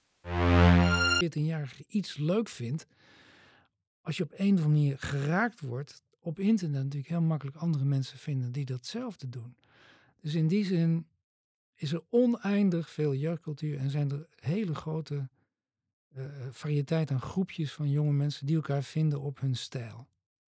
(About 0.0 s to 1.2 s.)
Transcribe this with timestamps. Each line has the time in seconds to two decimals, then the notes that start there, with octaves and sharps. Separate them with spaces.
0.24 F2
0.78 F6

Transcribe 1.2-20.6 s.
14-jarige iets leuk vindt, als je op een of andere manier geraakt wordt, op internet natuurlijk heel makkelijk andere mensen vinden die datzelfde doen. Dus in die zin is er oneindig veel jeugdcultuur en zijn er hele grote variëteit aan groepjes van jonge mensen die elkaar vinden op hun stijl.